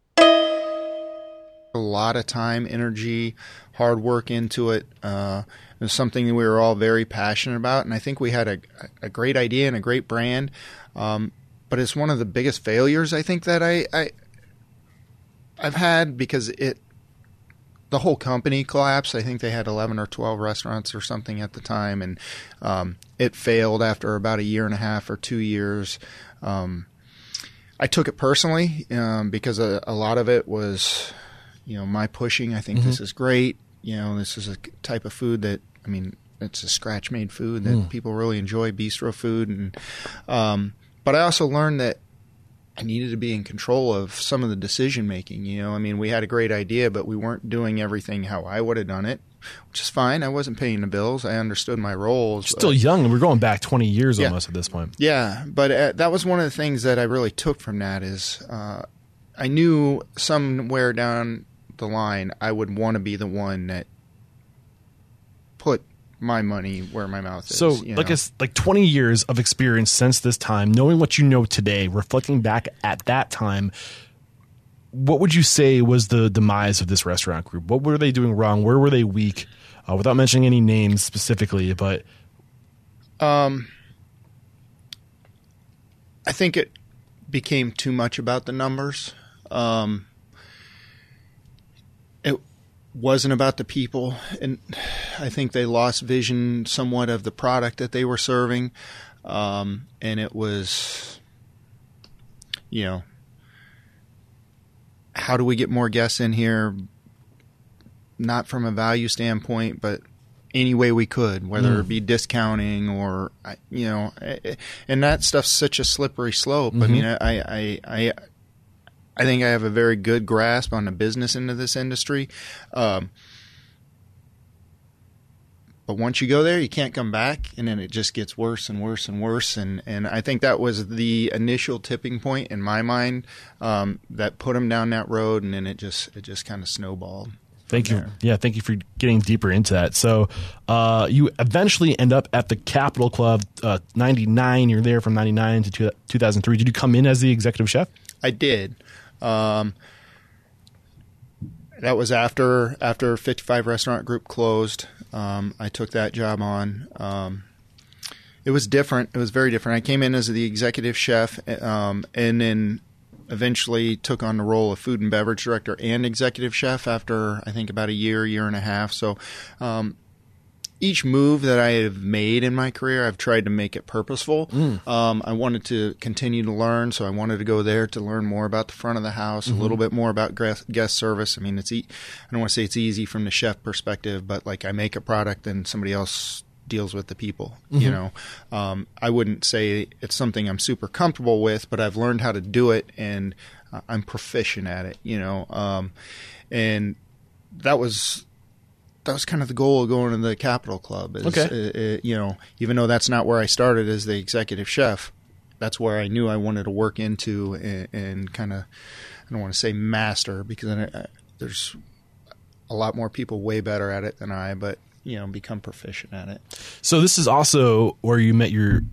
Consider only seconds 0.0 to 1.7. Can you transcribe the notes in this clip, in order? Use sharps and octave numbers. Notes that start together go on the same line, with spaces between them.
E4 D#5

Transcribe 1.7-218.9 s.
a lot of time, energy, hard work into it. Uh, it was something that we were all very passionate about, and I think we had a, a great idea and a great brand. Um, but it's one of the biggest failures I think that I, I I've had because it the whole company collapsed. I think they had 11 or 12 restaurants or something at the time, and um, it failed after about a year and a half or two years. Um, I took it personally um, because a, a, lot of it was, you know, my pushing. I think mm-hmm. this is great. You know, this is a type of food that I mean, it's a scratch made food that mm. people really enjoy, bistro food, and um, but I also learned that needed to be in control of some of the decision making. You know, I mean, we had a great idea, but we weren't doing everything how I would have done it, which is fine. I wasn't paying the bills. I understood my roles. Still young, and we're going back twenty years yeah. almost at this point. Yeah, but uh, that was one of the things that I really took from that is uh, I knew somewhere down the line I would want to be the one that put my money where my mouth is. So, like, it's like 20 years of experience since this time, knowing what you know today, reflecting back at that time, what would you say was the demise of this restaurant group? What were they doing wrong? Where were they weak? Uh, without mentioning any names specifically, but um, I think it became too much about the numbers. Um, wasn't about the people, and I think they lost vision somewhat of the product that they were serving, um, and it was, you know, how do we get more guests in here? Not from a value standpoint, but any way we could, whether mm. it be discounting or you know, and that stuff's such a slippery slope. Mm-hmm. I mean, I, I, I, I think I have a very good grasp on the business end of this industry. Um, but once you go there, you can't come back, and then it just gets worse and worse and worse. And, and I think that was the initial tipping point in my mind um, that put them down that road, and then it just it just kind of snowballed. Thank you. There. Yeah, thank you for getting deeper into that. So, uh, you eventually end up at the Capital Club, uh, ninety nine. You're there from ninety nine to two thousand three. Did you come in as the executive chef? I did. Um, that was after after 55 Restaurant Group closed. Um, I took that job on. Um, it was different. It was very different. I came in as the executive chef, um, and then eventually took on the role of food and beverage director and executive chef after I think about a year, year and a half. So um, each move that I have made in my career, I've tried to make it purposeful. Mm. Um, I wanted to continue to learn, so I wanted to go there to learn more about the front of the house, mm-hmm. a little bit more about guest service. I mean, it's e- I don't want to say it's easy from the chef perspective, but like I make a product and somebody else deals with the people. Mm-hmm. You know, um, I wouldn't say it's something I'm super comfortable with, but I've learned how to do it and uh, I'm proficient at it. You know, um, and that was that was kind of the goal of going to the Capital Club. Is, okay. Uh, uh, you know, even though that's not where I started as the executive chef, that's where I knew I wanted to work into and, and kind of, I don't want to say master because I, there's a lot more people way better at it than I, but you know, become proficient at it. So this is also where you met your